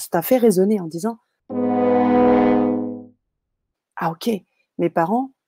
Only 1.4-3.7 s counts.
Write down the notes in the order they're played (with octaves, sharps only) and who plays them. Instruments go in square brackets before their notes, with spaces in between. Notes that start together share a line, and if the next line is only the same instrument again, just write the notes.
[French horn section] G#2 B3